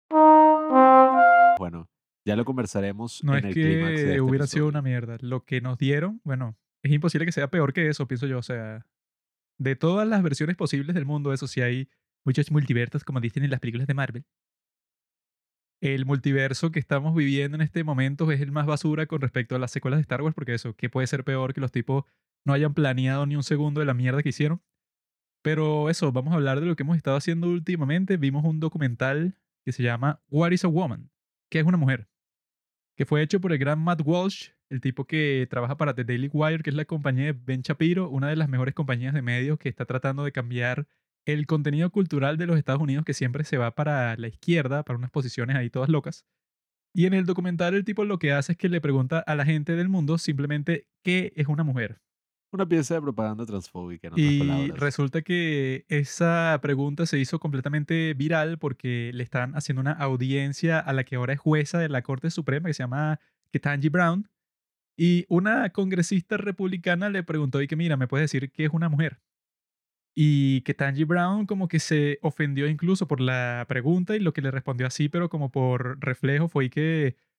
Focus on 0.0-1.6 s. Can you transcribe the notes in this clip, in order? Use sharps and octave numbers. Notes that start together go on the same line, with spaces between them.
D#4
C4
F5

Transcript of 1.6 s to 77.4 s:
Bueno, ya lo conversaremos No en es el clímax de que este hubiera sido una mierda. Lo que nos dieron, bueno, es imposible que sea peor que eso, pienso yo. O sea, de todas las versiones posibles del mundo, eso sí hay muchos multiversos, como dicen en las películas de Marvel. El multiverso que estamos viviendo en este momento es el más basura con respecto a las secuelas de Star Wars, porque eso, ¿qué puede ser peor que los tipos no hayan planeado ni un segundo de la mierda que hicieron? Pero eso, vamos a hablar de lo que hemos estado haciendo últimamente. Vimos un documental que se llama What is a Woman? que es una mujer? Que fue hecho por el gran Matt Walsh, el tipo que trabaja para The Daily Wire, que es la compañía de Ben Shapiro, una de las mejores compañías de medios que está tratando de cambiar el contenido cultural de los Estados Unidos que siempre se va para la izquierda, para unas posiciones ahí todas locas. Y en el documental el tipo lo que hace es que le pregunta a la gente del mundo simplemente qué es una mujer. Una pieza de propaganda transfóbica, en otras Y palabras. resulta que esa pregunta se hizo completamente viral porque le están haciendo una audiencia a la que ahora es jueza de la Corte Suprema que se llama Ketanji Brown. Y una congresista republicana le preguntó y que mira, ¿me puedes decir qué es una mujer? Y Ketanji Brown como que se ofendió incluso por la pregunta y lo que le respondió así, pero como por reflejo fue que